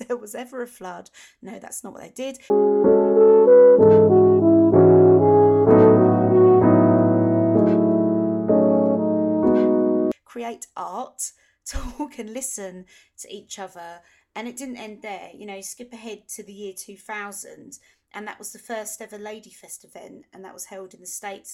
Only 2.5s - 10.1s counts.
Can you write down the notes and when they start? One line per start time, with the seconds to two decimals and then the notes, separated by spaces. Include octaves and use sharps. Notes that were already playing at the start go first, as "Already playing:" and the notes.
Already playing: G#3 C#4 F#4 G#4
2.84 G#3 C#4 F#4 A4 C#5
3.15 A4
3.46 B4
3.78 G#2 E3 G#3 C#4 A4
4.09 F#4
4.41 E4
4.72 G#2 E3 G#3 C#4 F#4
5.19 G#4
5.66 A2 F#3 B3 D#4 A4
5.98 F#4
6.29 F#4
6.60 A2 F#3 B3 D#4 E4
7.54 F#3 A3 D#4 G#4 D#5
8.48 F#3 A3 C#4 D#4 G#4 D#5
8.96 D#4
9.43 G#3 B3 F#4